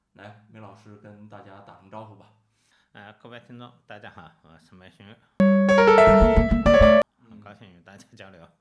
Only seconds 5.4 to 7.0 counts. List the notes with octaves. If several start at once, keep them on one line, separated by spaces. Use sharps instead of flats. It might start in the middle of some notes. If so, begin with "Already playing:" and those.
Already playing: G3 C#5
C#5
A#4
A4
E5
G3
A#3
A#3
A#3
A#3 D5
C#5
A3 D5